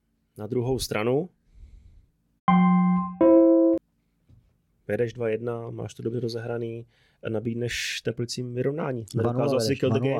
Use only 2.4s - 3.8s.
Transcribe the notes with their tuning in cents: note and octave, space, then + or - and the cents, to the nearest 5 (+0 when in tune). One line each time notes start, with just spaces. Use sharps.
F#3 -45 G5 +0 C6 +0
E4 +5 C5 +15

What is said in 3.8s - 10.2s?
vedeš 2-1, máš to dobře rozehraný, nabídneš Teplicím vyrovnání. Nedokázal si kill the game.